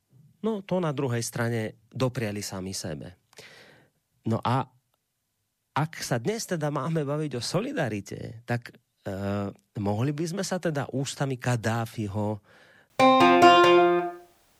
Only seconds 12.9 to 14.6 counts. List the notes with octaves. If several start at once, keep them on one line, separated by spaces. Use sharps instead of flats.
C4
F3
F4
F3